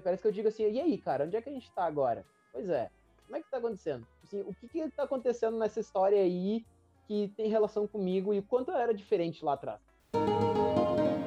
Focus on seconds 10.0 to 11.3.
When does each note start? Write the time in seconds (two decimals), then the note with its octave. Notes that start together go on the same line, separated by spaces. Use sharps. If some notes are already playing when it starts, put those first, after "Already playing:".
10.14 G#2 A#4
10.17 F3
10.27 G#4
10.41 A#4
10.55 D#3 G#4
10.58 F2
10.76 F4
10.97 C#3 F3 D#4
11.05 C#4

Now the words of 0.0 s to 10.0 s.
Parece que eu digo assim, e aí, cara, onde é que a gente tá agora? Pois é, como é que tá acontecendo? Tipo Assim, o que que tá acontecendo nessa história aí que tem relação comigo e o quanto eu era diferente lá atrás,